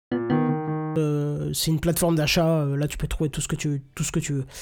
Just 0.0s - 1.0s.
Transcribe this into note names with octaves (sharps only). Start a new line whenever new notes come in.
A#2 B3
D#3 B3
D#3
D#3